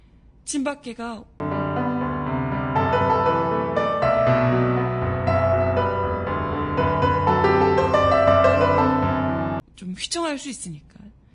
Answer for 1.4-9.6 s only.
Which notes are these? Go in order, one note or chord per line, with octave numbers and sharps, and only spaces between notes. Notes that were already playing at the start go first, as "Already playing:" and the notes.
Already playing: F#2 D3 C4
G3
B3
D2
C3
G3
F#2 A4
B4
F#2
A4
E3 B4
A3
A3 D5
B1 E5
B2
F#3
B3
F#1
F#2 E5
F#3
G3 B4
E1
D2
D3
F#2 B4
F#2 B4
F#3 A4
G4
C4
A4
F#1 C5
D5
F#1
E5
F#2 D5
C5
D3
B4
C4 A4
F#2
E3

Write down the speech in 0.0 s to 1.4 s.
친박계가